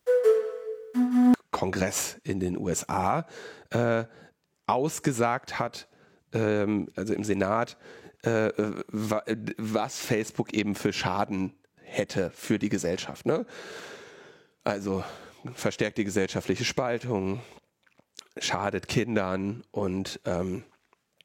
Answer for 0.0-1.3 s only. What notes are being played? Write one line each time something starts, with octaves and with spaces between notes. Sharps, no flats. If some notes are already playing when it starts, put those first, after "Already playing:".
B4
A4
B3
B3